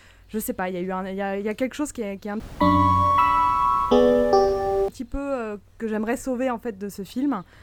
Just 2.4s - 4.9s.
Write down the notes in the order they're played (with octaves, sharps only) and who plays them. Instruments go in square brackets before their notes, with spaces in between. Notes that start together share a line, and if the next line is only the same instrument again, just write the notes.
[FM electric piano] F#2 D4 B5 [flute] C#6
[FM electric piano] B5 E6
[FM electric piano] B3 G#4 [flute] D5
[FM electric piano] G4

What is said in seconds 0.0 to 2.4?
je sais pas, il y a y y quelque chose qui est, qui est un